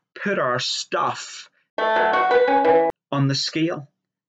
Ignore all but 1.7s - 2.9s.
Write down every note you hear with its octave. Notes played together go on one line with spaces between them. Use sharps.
A3
F#3
F#4
B4
C#4
E3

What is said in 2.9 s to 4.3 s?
on the scale,